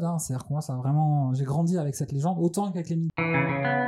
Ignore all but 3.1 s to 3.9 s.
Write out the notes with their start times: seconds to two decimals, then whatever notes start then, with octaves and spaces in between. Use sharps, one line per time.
3.18 E3
3.34 C#3
3.49 C#3
3.65 B3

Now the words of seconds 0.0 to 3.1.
Hein. C'est-à-dire que moi, ça a vraiment, j'ai grandi avec cette légende, autant qu'avec les mythes